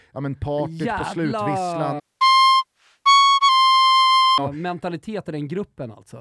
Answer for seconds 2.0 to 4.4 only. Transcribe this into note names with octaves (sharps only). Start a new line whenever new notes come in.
C6
C#6
C#6
C6